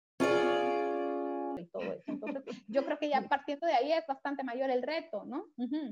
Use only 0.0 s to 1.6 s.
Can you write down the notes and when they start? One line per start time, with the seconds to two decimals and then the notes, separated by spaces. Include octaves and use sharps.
0.20 C#4 F4 G#4 D5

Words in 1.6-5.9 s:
y todo eso. Entonces, yo creo que ya partiendo de ahí es bastante mayor el reto, ¿no?